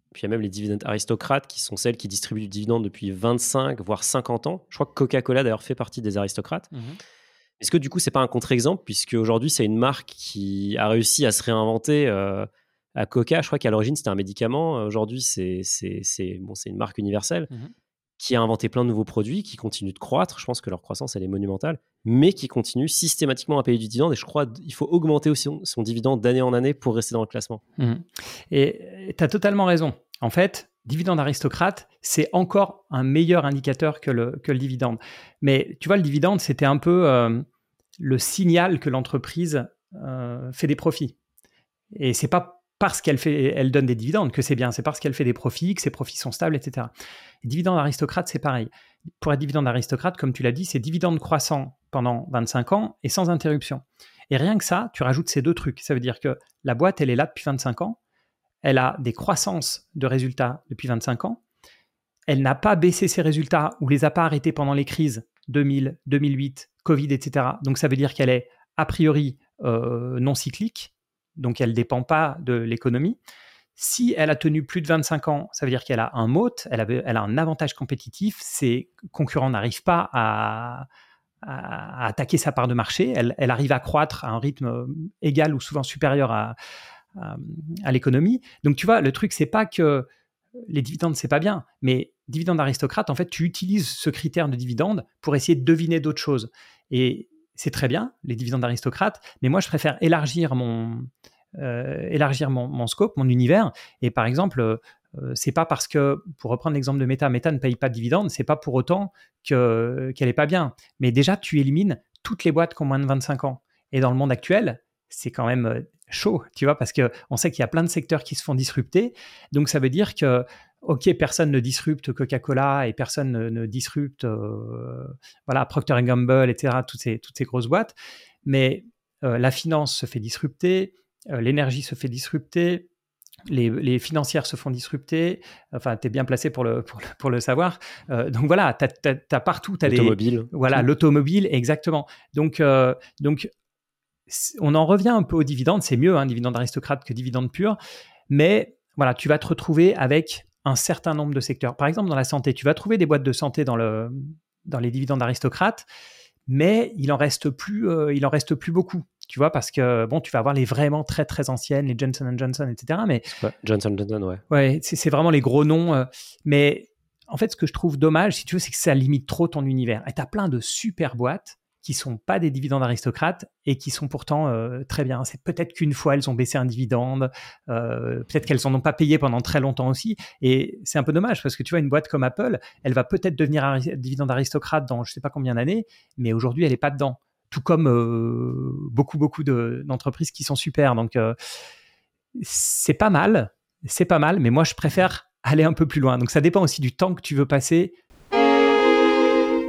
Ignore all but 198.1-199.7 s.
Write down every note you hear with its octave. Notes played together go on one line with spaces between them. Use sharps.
A#3 C#4 G#4
C4 E4 A#4 C5